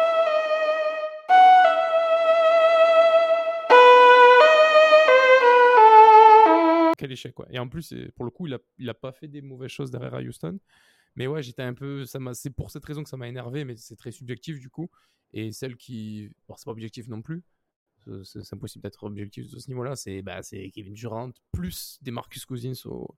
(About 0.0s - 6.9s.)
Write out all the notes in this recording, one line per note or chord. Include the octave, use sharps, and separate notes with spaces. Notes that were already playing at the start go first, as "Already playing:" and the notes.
Already playing: E5
D#5
F#5
E5
B4
D#5
C5
B4
A4
E4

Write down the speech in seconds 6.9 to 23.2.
quel échec, ouais. Et en plus, pour le coup, il a, il a pas fait des mauvaises choses derrière à Houston. Mais ouais, j'étais un peu, ça m'a, c'est pour cette raison que ça m'a énervé, mais c'est très subjectif du coup. Et celle qui, bon, c'est pas objectif non plus. C'est- C'est c'est impossible d'être objectif de ce niveau-là. C'est, bah, c'est Kevin Durant plus des Marcus Cousins aux,